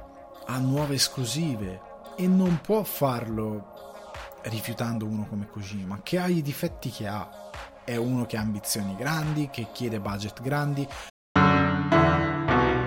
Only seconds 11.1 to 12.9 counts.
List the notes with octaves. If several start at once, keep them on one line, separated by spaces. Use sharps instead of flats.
F#2 D3
E2 D3 E4
C2 B2